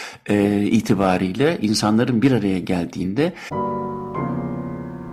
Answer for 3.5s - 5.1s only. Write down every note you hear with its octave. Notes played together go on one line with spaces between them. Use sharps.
G2 D3 F#3 A#3 B5
E2 C#3 F3 A#3 C6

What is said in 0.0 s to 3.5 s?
e, itibariyle insanların bir araya geldiğinde